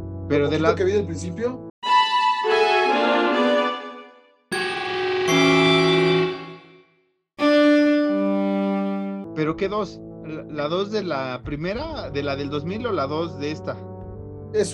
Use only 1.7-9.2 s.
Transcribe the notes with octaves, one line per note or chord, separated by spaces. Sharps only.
A5 B5
F#4 G#4 A4 E5 G#5
A#3 C4 D4 F4
B3 G#4 D5
F#4 G4 G#6
E3 C#4 E5 C#6 D6 C7
D4
G3